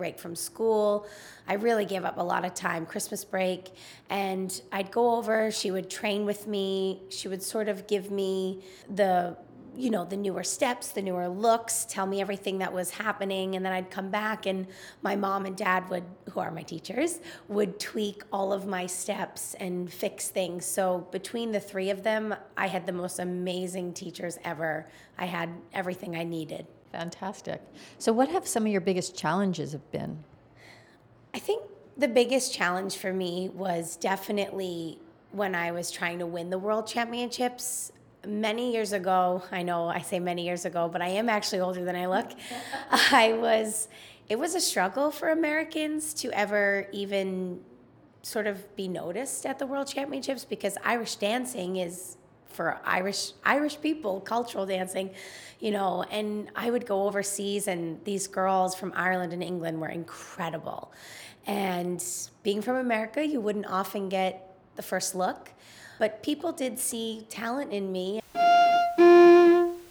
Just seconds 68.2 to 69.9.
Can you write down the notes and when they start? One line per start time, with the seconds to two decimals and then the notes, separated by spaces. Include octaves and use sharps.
68.37 F5
68.98 F4